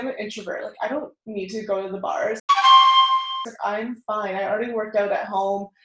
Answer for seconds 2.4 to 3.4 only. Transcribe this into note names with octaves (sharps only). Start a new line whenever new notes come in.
C#6
G5
C6